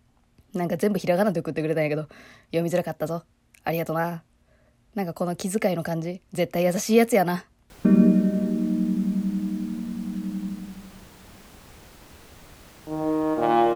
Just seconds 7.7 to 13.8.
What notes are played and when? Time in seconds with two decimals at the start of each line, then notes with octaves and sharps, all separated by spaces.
7.85 F#3 G3 A#3 D#4
12.87 D#3
13.37 A#2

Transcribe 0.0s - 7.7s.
なんか全部ひらがなで送ってくれたんやけど、読みづらかったぞ。ありがとな。なんかこの気遣いの感じ、絶対優しいやつやな。